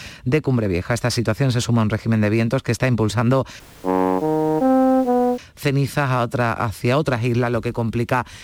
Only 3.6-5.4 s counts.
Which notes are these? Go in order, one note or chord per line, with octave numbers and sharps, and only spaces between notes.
F#2
D#3
C4
B3